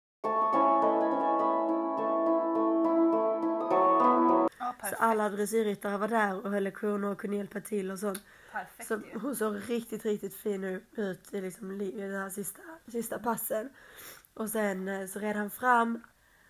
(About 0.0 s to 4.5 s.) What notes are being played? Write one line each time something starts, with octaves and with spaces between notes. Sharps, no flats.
A3 A5 C#6
D#6
C#4 E4 A5 C#6
A3 B4 D#5
G#5 B5
C#4 E4
A5 C#6
A3 B5 D#6
E4
A3 A5 C#6
E4
A3
E4
A3
E4
D#6
F#3 A5 C#6
B3 E4
F#3